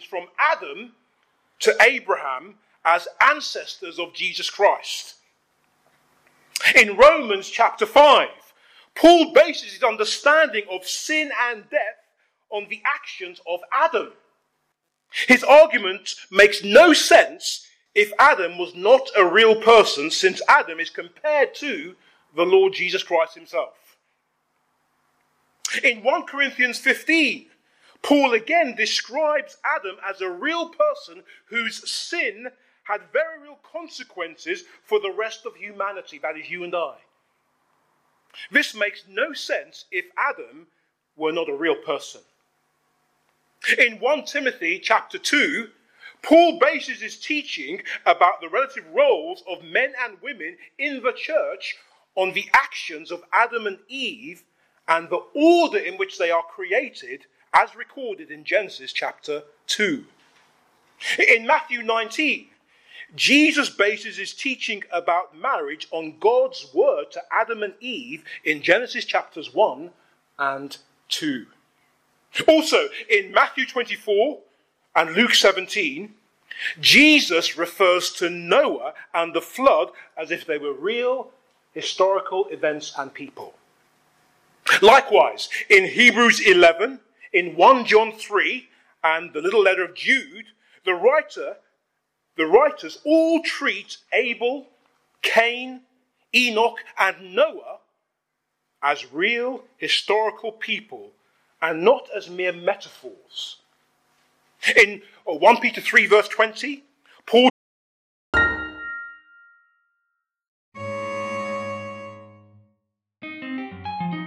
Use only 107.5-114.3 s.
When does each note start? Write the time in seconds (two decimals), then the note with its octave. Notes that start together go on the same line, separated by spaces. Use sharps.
108.34 F6 A#6
110.78 G#2 C#5
113.23 D#4
113.42 C4
113.58 G4
113.71 F#2
113.85 G#5
114.00 F3
114.13 D#4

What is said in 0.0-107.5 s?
from Adam to Abraham as ancestors of Jesus Christ. In Romans chapter 5, Paul bases his understanding of sin and death on the actions of Adam. His argument makes no sense if Adam was not a real person, since Adam is compared to the Lord Jesus Christ himself. In 1 Corinthians 15, Paul again describes Adam as a real person whose sin had very real consequences for the rest of humanity, that is, you and I. This makes no sense if Adam were not a real person. In 1 Timothy chapter 2, Paul bases his teaching about the relative roles of men and women in the church on the actions of Adam and Eve and the order in which they are created as recorded in Genesis chapter 2. In Matthew 19, Jesus bases his teaching about marriage on God's word to Adam and Eve in Genesis chapters 1 and 2. Also, in Matthew 24 and Luke 17, Jesus refers to Noah and the flood as if they were real historical events and people. Likewise, in Hebrews 11, in 1 John 3, and the little letter of Jude, the writer, the writers all treat Abel, Cain, Enoch, and Noah as real historical people and not as mere metaphors. In uh, 1 Peter 3, verse 20, Paul